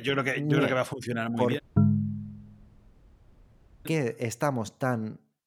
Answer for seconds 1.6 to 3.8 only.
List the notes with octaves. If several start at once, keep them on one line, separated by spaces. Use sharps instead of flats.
G#2 D3 G#3